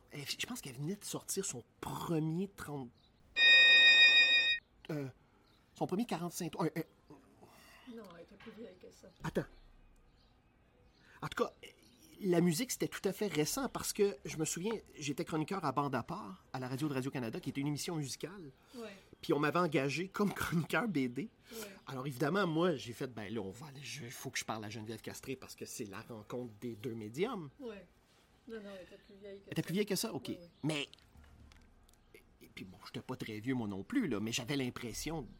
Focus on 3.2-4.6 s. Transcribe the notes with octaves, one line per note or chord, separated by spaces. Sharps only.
A#6 D#7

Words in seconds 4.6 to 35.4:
euh, son premier 45 tours. Euh, euh, Non, elle était plus vieille que ça. Attends. En tout cas, la musique, c'était tout à fait récent parce que je me souviens, j'étais chroniqueur à Bande à part, à la radio de Radio-Canada, qui était une émission musicale. Oui, Puis on m'avait engagé comme chroniqueur BD. Alors évidemment, moi, j'ai fait, ben là, on va aller, il faut que je parle à Geneviève Castré parce que c'est la rencontre des deux médiums. Oui. Non, non, elle était plus vieille que Elle ça. plus vieille que ça? OK. Mais. Et puis bon, je n'étais pas très vieux, moi non plus, là, mais j'avais l'impression